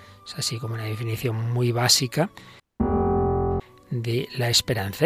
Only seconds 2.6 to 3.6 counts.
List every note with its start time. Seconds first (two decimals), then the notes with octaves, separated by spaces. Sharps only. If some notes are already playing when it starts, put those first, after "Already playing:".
2.80 F1